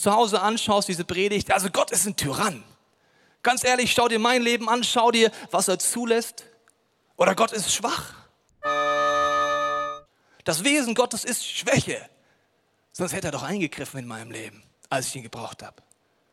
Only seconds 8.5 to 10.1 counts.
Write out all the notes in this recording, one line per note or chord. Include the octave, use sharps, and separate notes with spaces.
D3 D5 D#6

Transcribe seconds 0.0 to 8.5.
zu Hause anschaust, diese Predigt, also Gott ist ein Tyrann. Ganz ehrlich, schau dir mein Leben an, schau dir, was er zulässt. Oder Gott ist schwach.